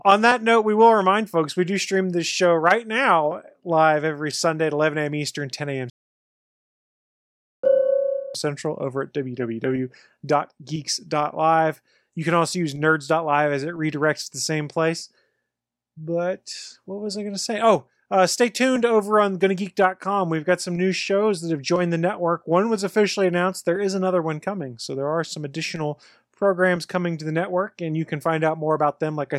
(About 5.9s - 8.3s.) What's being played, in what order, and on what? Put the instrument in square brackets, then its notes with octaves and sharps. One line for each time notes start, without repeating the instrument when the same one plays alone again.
[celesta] C5 C#5